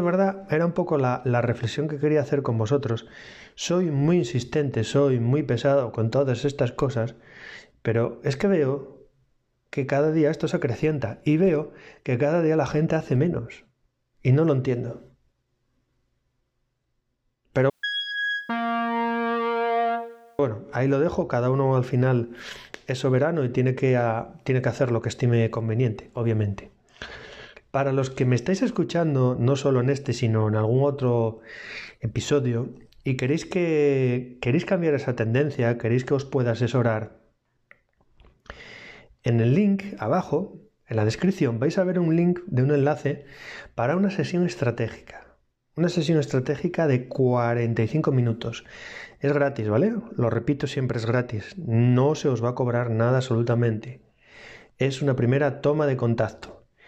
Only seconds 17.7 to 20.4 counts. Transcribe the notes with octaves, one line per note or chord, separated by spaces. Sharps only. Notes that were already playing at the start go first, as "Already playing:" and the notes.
G#6
A#3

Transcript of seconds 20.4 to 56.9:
bueno, ahí lo dejo, cada uno al final es soberano y tiene que, tiene que hacer lo que estime conveniente, obviamente. Para los que me estáis escuchando, no solo en este, sino en algún otro episodio, y queréis que queréis cambiar esa tendencia, queréis que os pueda asesorar, en el link abajo, en la descripción, vais a ver un link de un enlace para una sesión estratégica. Una sesión estratégica de 45 minutos. Es gratis, ¿vale? Lo repito, siempre es gratis. No se os va a cobrar nada absolutamente. Es una primera toma de contacto.